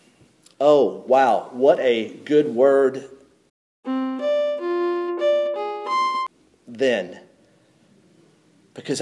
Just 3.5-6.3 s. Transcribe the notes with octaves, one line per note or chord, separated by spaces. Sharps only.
C4
D5
F4
D5
G#4
C6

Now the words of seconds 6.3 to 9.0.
then. Because